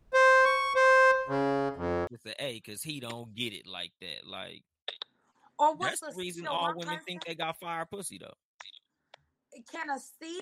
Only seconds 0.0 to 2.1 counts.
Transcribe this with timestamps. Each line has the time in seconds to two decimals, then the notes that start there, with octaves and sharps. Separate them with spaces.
0.14 C5
0.45 C#6
0.76 C5
1.28 C#3
1.76 F2